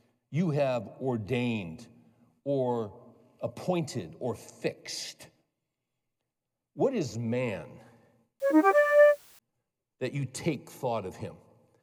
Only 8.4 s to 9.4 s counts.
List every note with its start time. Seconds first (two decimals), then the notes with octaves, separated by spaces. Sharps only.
8.42 C#5
8.52 D#4
8.63 G4
8.73 D5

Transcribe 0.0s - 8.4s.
you have ordained or appointed or fixed, what is man